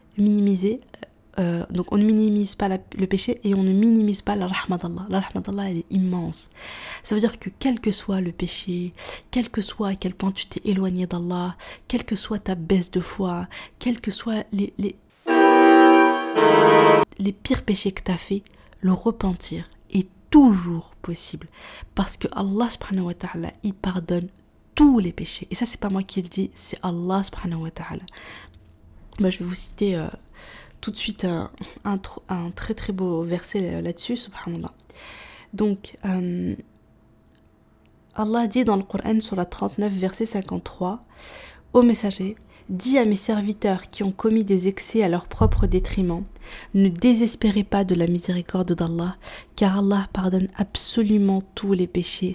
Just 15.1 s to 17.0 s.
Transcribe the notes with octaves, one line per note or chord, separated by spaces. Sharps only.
B3 E4 G4 A#4 C#5 G5
D#3 F3 G#3 A3 D#4 E4